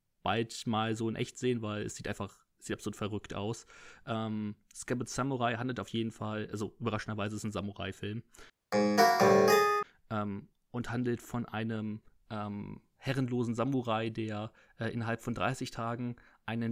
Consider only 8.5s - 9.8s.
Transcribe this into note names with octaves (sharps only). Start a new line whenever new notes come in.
G#2
A#3 E4 F#4
D2 A2 G3
G#4 D#5 A5